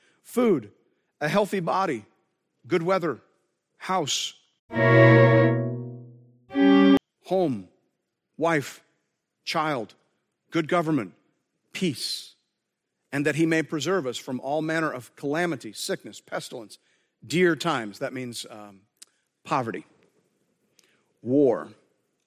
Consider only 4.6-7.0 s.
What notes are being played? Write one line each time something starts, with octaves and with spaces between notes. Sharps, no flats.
B2 A#3 E4 A#4 C#5
G3 C#4 G4